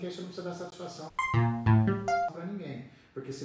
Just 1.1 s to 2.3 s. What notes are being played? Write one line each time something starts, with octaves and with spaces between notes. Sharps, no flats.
C6
A#2
A2
G3
F5